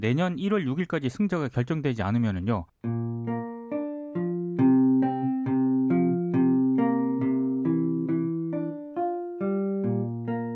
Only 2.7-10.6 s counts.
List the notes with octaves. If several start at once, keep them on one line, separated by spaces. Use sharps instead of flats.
A#2
A#3
D4
F3
C3
C4
C3
F3
C3
A#3
C3
E3
E3
D4
F4
G3
A#2
A#3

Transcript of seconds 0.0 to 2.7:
내년 1월 6일까지 승자가 결정되지 않으면은요,